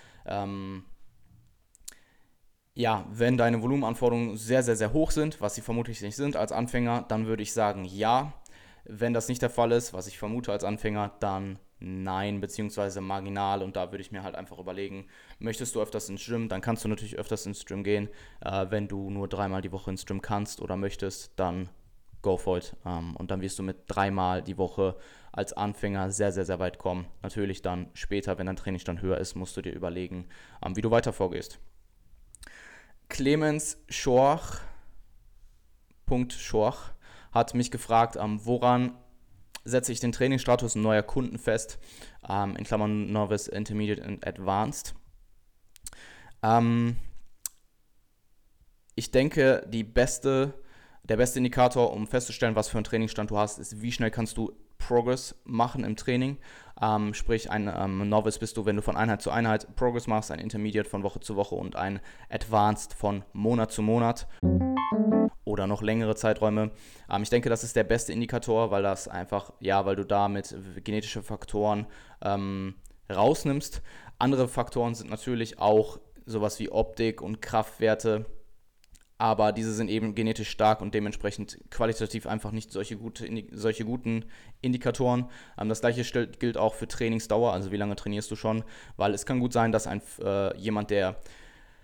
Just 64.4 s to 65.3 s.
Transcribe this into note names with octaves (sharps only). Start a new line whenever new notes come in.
F2 F#3 C4
C4
A5 C6 C#6
G#3 A3
F#3 A3 C4 D4